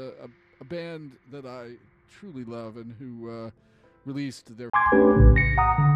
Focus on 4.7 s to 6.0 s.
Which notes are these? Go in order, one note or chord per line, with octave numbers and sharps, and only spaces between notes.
G#5 C6 D6 G#6
A3 C#4 D4 G4 B4
A#1 A2 C#3
A#6 C#7
F#5 A#5 D#6
D3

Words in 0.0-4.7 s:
a, a, a band that I truly love and who uh, released their